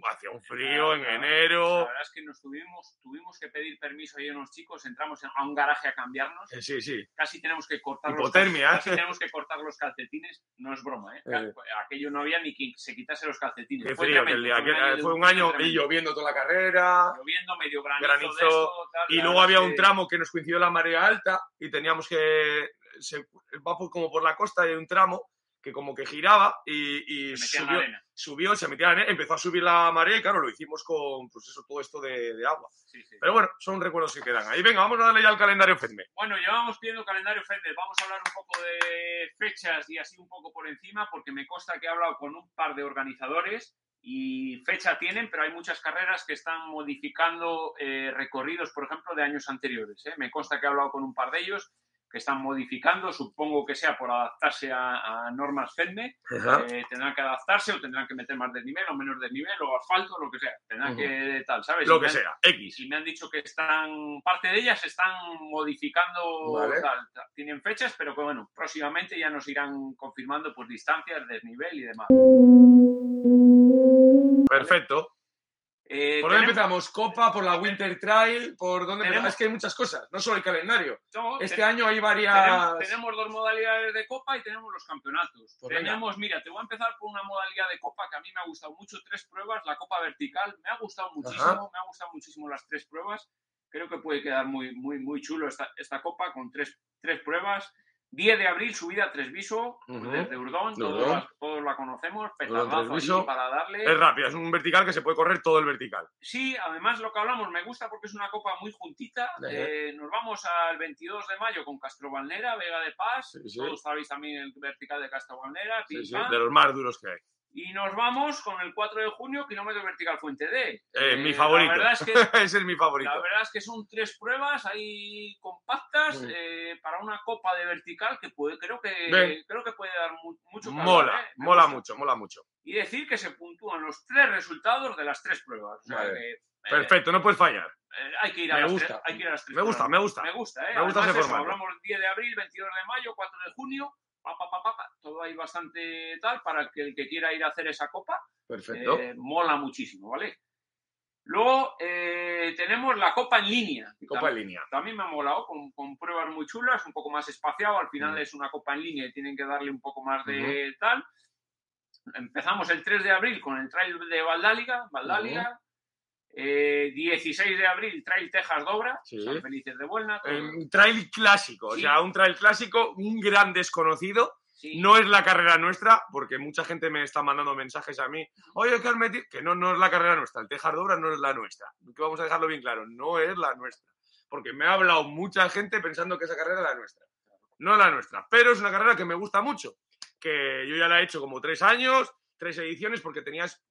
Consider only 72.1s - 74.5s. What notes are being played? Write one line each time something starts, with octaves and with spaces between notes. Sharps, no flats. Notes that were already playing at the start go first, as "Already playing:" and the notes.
Already playing: C4
B3
B3
C4
C#4